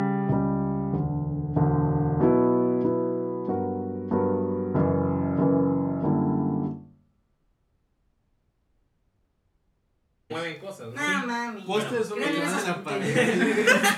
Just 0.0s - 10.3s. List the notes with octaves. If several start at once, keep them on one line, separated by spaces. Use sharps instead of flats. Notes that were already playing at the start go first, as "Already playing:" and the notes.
Already playing: C#3 G3
C#2 C#3 G3
E1 D2 D3
E1 D2 D3
B2 F#3 B3 E4
B2 F#3 B3 E4
G2 F#3 B3 F#4 A#4
G2 F#3 B3 F#4 A#4
F#1 F#2 E3
F#1 F#2 E3
F#2 D3 G3 A#3 E4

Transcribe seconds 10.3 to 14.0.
mueven cosas, ¿no? No mami. Pósters son los que van la tonterías.